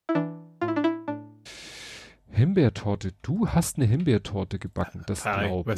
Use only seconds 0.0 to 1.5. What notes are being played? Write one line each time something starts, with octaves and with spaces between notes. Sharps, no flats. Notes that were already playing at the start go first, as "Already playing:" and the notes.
E4
E3 D4
A2 F4
E4
D4
E4
A2 D4